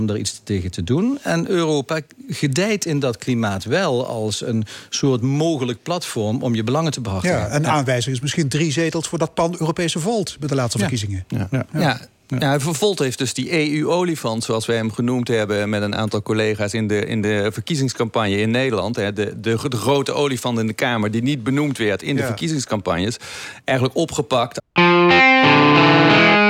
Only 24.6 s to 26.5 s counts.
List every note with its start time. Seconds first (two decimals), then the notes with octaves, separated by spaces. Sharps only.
24.78 F3
25.11 C4
25.44 D3
25.76 E3
26.10 G#3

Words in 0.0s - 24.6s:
om daar iets tegen te doen. En Europa gedijt in dat klimaat wel als een soort mogelijk platform om je belangen te behartigen. Ja, een aanwijzing is misschien drie zetels voor dat pan-Europese volt bij de laatste ja. verkiezingen. Ja. ja. ja. Ja. Volt heeft dus die EU-olifant, zoals wij hem genoemd hebben... met een aantal collega's in de, in de verkiezingscampagne in Nederland. De, de, de grote olifant in de Kamer die niet benoemd werd in de verkiezingscampagnes... eigenlijk opgepakt